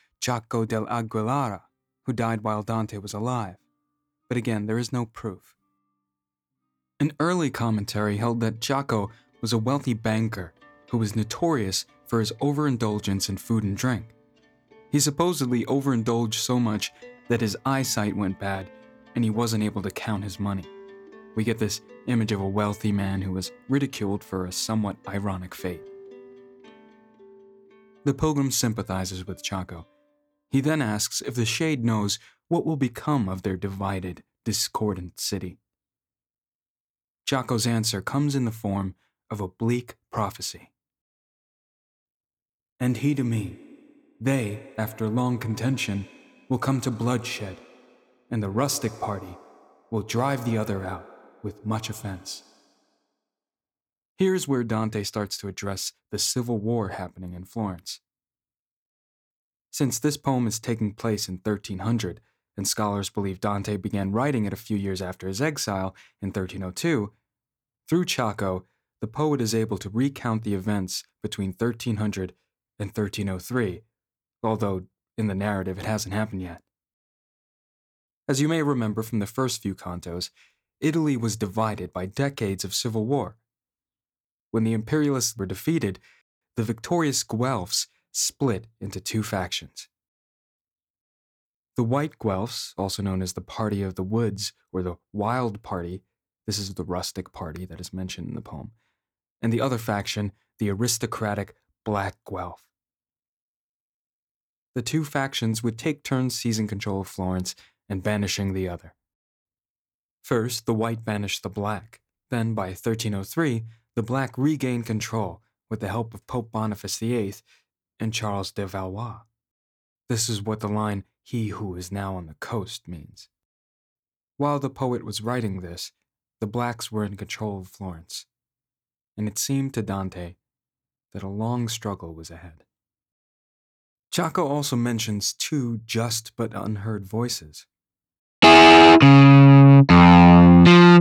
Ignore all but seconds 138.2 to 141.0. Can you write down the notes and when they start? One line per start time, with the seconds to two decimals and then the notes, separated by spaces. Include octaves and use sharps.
138.44 E4 G#4
139.02 C#3
139.90 F2
140.66 F3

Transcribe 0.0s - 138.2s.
Ciacco dell'Anguillaia, who died while Dante was alive. But again, there is no proof. An early commentary held that Ciacco was a wealthy banker who was notorious for his overindulgence in food and drink. He supposedly overindulged so much that his eyesight went bad and he wasn't able to count his money. We get this image of a wealthy man who was ridiculed for a somewhat ironic fate. The pilgrim sympathizes with Ciacco. He then asks if the shade knows what will become of their divided, discordant city. Ciacco's answer comes in the form of a bleak prophecy. And he to me, they, after long contention, will come to bloodshed, and the rustic party will drive the other out with much offense. Here's where Dante starts to address the civil war happening in Florence. Since this poem is taking place in 1300, and scholars believe Dante began writing it a few years after his exile in 1302, through Ciacco, the poet is able to recount the events between 1300 in 1303, although in the narrative it hasn't happened yet. As you may remember from the first few cantos, Italy was divided by decades of civil war. When the imperialists were defeated, the victorious Guelphs split into two factions. The White Guelphs, also known as the Party of the Woods or the Wild Party, this is the rustic party that is mentioned in the poem, and the other faction, the aristocratic Black Guelph. The two factions would take turns seizing control of Florence and banishing the other. First, the white banished the black. Then, by 1303, the black regained control with the help of Pope Boniface VIII and Charles de Valois. This is what the line, he who is now on the coast, means. While the poet was writing this, the blacks were in control of Florence, and it seemed to Dante that a long struggle was ahead. Ciacco also mentions two just but unheard voices.